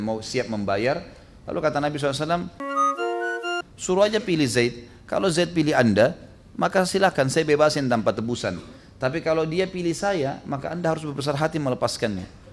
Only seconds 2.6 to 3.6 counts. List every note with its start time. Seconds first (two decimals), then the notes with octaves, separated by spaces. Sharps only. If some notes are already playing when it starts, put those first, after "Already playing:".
Already playing: C#4
2.68 F6
2.74 D#6
2.96 F4 A#4 F6
3.19 F#6
3.41 F4 F6